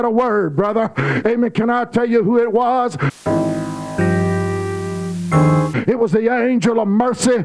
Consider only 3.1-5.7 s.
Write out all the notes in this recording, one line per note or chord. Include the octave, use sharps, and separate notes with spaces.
G#1 E3
G2 F3 G4 G6 A#6
D#2 D3 D#3 G#4 C5 C#6 E6 C7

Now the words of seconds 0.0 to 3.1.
a word, brother. Amen. Can I tell you who it was?